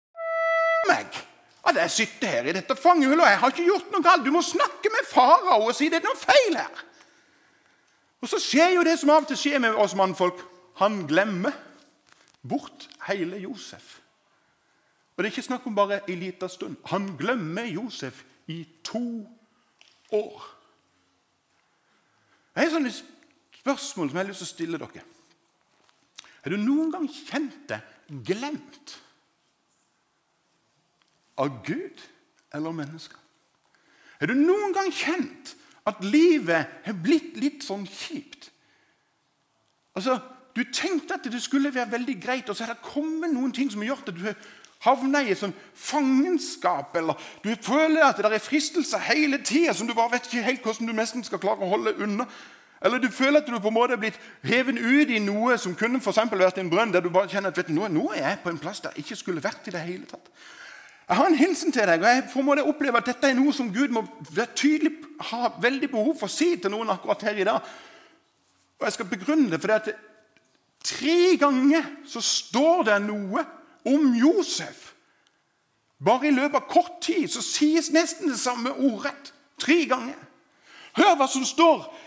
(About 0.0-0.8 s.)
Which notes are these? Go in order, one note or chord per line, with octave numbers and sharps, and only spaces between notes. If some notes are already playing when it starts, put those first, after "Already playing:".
E5